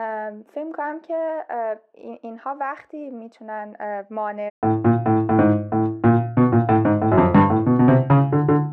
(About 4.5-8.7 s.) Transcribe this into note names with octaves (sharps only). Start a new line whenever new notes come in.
A2
A#2
A2
A2
G#2
A2
A#2
B2
A#2
A2
G#2
A2
F#2
F2
G2
A2
B2
B2
C3
C#3
D3
D3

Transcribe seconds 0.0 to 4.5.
فکر کنم که اینها وقتی می‌تونن مانع